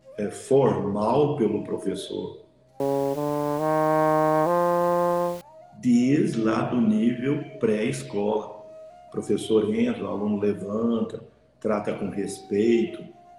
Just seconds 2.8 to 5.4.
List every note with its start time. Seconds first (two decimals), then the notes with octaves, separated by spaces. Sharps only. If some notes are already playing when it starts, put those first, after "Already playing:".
Already playing: C#3
3.15 D3
3.59 D#3
4.46 F3